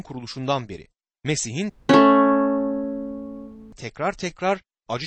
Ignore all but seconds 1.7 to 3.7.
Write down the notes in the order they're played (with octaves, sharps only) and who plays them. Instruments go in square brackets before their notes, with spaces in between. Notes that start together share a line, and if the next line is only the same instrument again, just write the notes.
[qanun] A3 C#4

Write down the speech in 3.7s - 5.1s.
tekrar tekrar acı